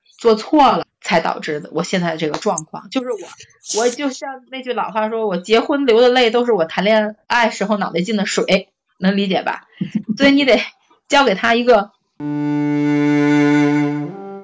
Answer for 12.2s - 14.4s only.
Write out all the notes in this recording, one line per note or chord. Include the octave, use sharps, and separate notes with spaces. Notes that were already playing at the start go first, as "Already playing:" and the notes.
Already playing: D3
F3
G3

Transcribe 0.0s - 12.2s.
做错了才导致的。我现在这个状况，就是我，我就像那句老话说，我结婚流的泪都是我谈恋爱时候脑袋进的水，能理解吧？所以你得教给他一个。